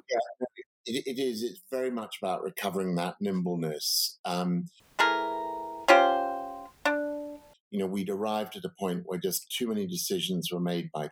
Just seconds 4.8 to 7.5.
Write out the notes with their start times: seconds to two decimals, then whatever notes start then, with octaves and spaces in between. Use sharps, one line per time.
4.99 E3 A3 G#4 A#4
5.88 C#4 F4 G4 C5
6.85 D4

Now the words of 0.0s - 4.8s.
Yeah it, it is. It's very much about recovering that nimbleness. Um,